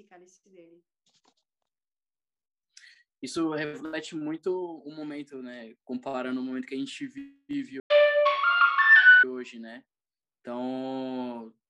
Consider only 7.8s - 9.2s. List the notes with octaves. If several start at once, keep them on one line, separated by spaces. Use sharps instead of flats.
D5
C#6
F6
C#6
A6
F#6